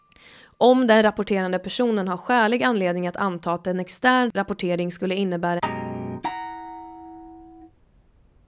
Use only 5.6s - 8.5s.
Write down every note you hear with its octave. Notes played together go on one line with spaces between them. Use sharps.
F#2 B2 G#3 G4 D#5 A#5
E4 F#5 A#5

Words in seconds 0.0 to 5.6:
Om den rapporterande personen har skälig anledning att anta att en extern rapportering skulle innebära